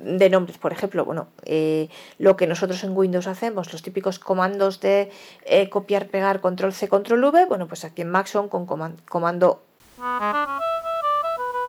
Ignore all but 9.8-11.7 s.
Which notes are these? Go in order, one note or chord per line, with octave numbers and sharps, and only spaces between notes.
B3
G#3
D4
C#4
E5
E5
D5
E5
B4
B4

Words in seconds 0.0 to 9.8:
de nombres. Por ejemplo, bueno, eh, lo que nosotros en Windows hacemos, los típicos comandos de eh, copiar, pegar, control C, control V, bueno, pues aquí en Mac son con comando